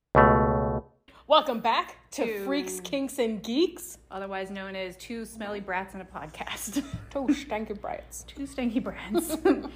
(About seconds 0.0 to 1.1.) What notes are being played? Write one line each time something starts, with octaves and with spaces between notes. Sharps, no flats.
C#2 B2 A3